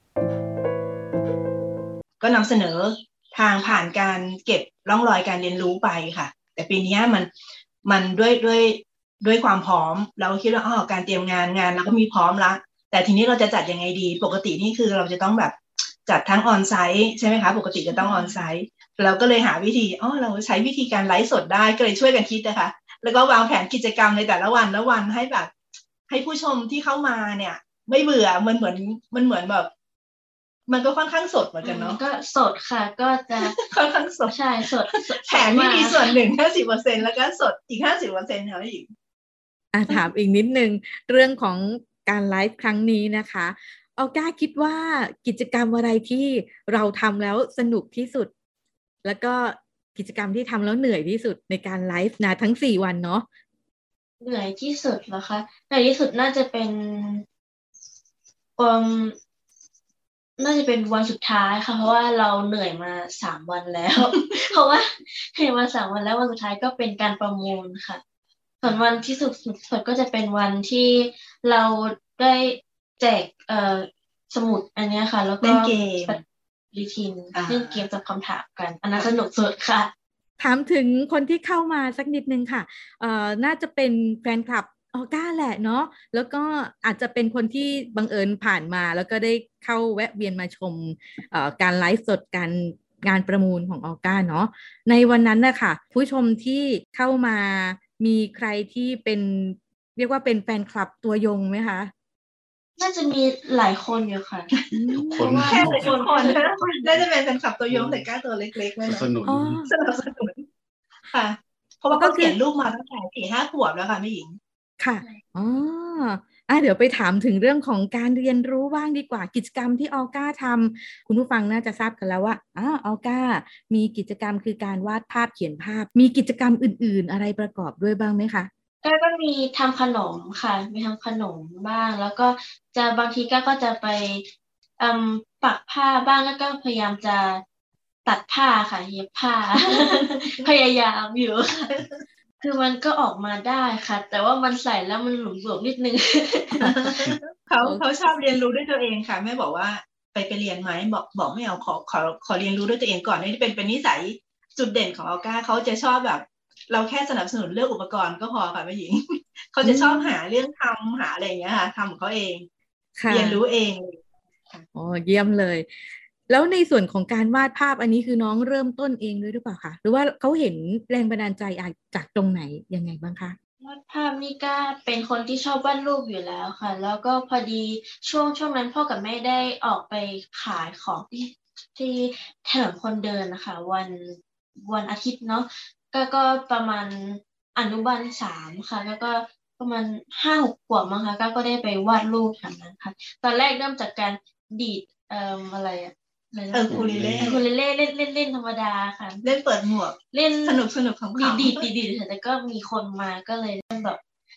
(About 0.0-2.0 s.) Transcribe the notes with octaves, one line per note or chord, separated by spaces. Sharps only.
A2 E3 C5 D5
C5
B4 C#5
A2 E3 C5
B4
C5
C5
C5